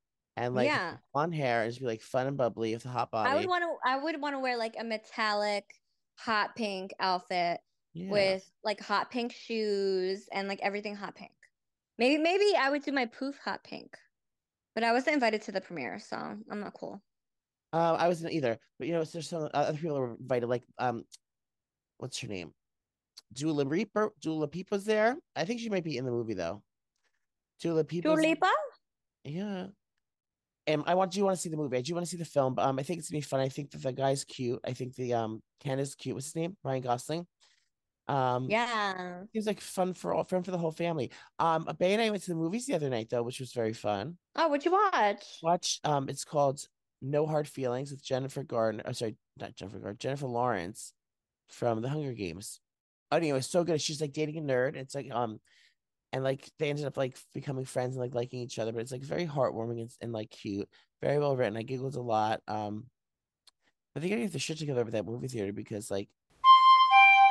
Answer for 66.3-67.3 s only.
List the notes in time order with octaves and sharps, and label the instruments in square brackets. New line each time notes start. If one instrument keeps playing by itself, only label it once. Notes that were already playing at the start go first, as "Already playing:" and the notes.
[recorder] C6
G5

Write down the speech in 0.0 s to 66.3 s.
and like Yeah. blonde hair and just be like fun and bubbly with a hot body. I would want to I would want to wear like a metallic hot pink outfit yeah. with like hot pink shoes and like everything hot pink. Maybe maybe I would do my poof hot pink. But I wasn't invited to the premiere, so I'm not cool. Um, I wasn't either, but you know, there's some uh, other people were invited. Like, um, what's her name? Dula Reaper. Dula Peepa's there. I think she might be in the movie though. Dula Peepa's. Dua Lipa? Yeah. And I want. Do you want to see the movie? I do want to see the film. But, um, I think it's gonna be fun. I think that the guy's cute. I think the um Ken is cute. What's his name? Ryan Gosling. Um, Yeah. seems like fun for all fun for the whole family. Um, Bay and I went to the movies the other night though, which was very fun. Oh, what'd you watch? Watch. Um, it's called No Hard Feelings with Jennifer Gardner. Oh, sorry, not Jennifer Gardner. Jennifer Lawrence from The Hunger Games. Anyway, it was so good. She's like dating a nerd. It's like um, and like they ended up like becoming friends and like liking each other. But it's like very heartwarming and, and like cute, very well written. I giggled a lot. Um, I think I get the shit together with that movie theater because like